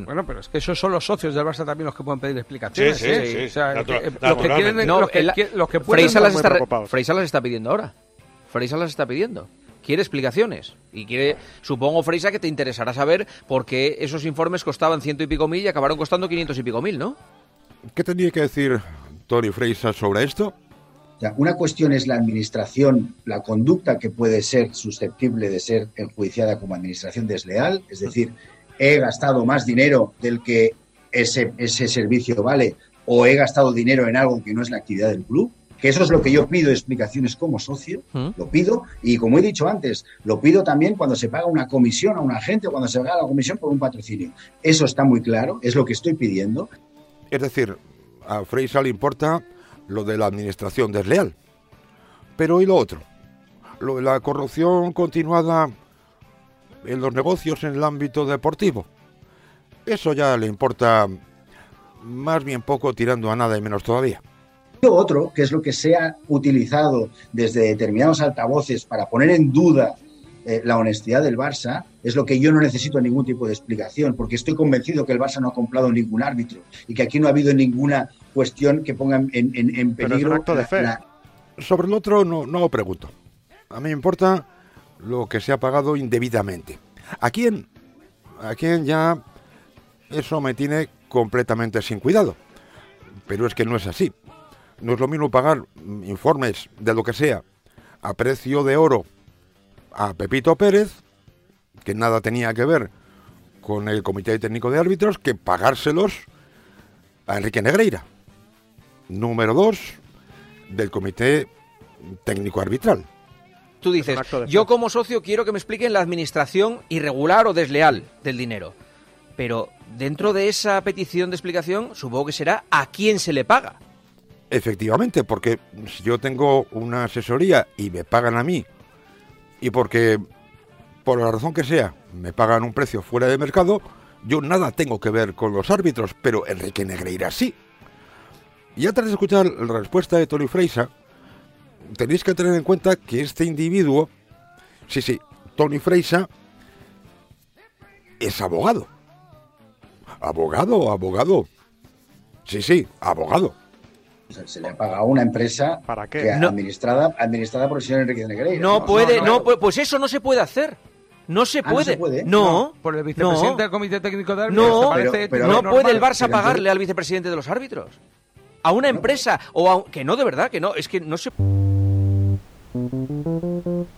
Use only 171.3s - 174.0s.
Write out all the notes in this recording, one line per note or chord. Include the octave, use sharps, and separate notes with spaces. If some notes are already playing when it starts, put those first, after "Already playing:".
G2
B2
C3
D3
E3
F3
F3